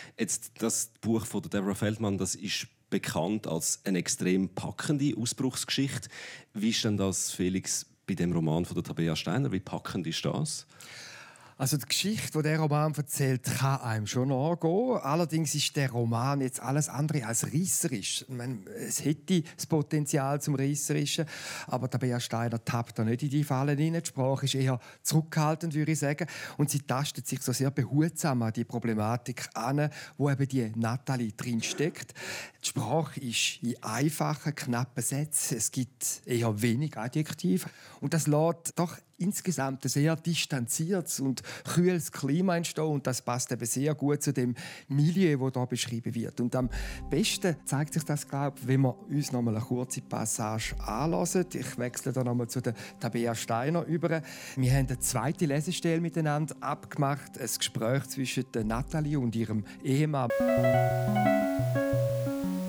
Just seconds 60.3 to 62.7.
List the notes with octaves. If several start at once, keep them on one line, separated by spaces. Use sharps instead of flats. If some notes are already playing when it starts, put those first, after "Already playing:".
Already playing: C#5
B3
E5
B2
E5
B2 F#5
B2
G#3
F#5
C#4 E5
C#4
B2
C#4 C#5
B2
B2
C#4
F#3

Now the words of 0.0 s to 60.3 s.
Jetzt das Buch von der Deborah Feldmann, das ist bekannt als eine extrem packende Ausbruchsgeschichte. Wie ist denn das, Felix, bei dem Roman von der Tabea Steiner? Wie packend ist das? Also die Geschichte, die der Roman erzählt, kann einem schon angehen. Allerdings ist der Roman jetzt alles andere als reisserisch. Es hätte das Potenzial zum Reisserischen, aber der Bea Steiner tappt da nicht in die Fallen rein. Die Sprache ist eher zurückhaltend, würde ich sagen. Und sie tastet sich so sehr behutsam an die Problematik an, wo eben die Natalie drinsteckt. Die Sprache ist in einfachen, knappen Sätzen. Es gibt eher wenig Adjektive. Und das lässt doch insgesamt ein sehr distanziertes und kühles Klima entstehen und das passt eben sehr gut zu dem Milieu, das hier beschrieben wird. Und am besten zeigt sich das, glaube ich, wenn wir uns noch mal eine kurze Passage anlassen. Ich wechsle da noch mal zu der Tabea Steiner über. Wir haben eine zweite Lesestelle miteinander abgemacht, ein Gespräch zwischen der Nathalie und ihrem Ehemann